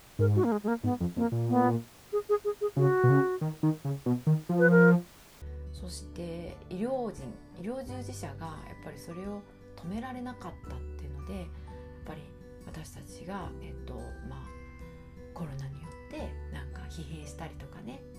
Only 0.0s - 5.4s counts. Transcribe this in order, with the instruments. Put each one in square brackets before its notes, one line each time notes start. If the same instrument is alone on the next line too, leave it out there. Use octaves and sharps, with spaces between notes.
[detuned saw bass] G#2 [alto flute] A#4
[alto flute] F#4
A#3
G#3
G#3
A#3
[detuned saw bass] G#2 [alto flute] B3
[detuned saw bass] F2
[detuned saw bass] F2 [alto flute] A#3
[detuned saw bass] A#2
[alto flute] B3
G#4
G#4
G#4
G#4
[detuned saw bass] C#3 [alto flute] F#4
[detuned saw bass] B2
C#3
D#3
D#3
C#3
B2
D#3
F3
[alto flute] B4
A#4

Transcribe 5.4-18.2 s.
そして医療人医療従事者がやっぱりそれを止められなかったっていうのでやっぱり私たちがえっとまあコロナによってなんか疲弊したりとかね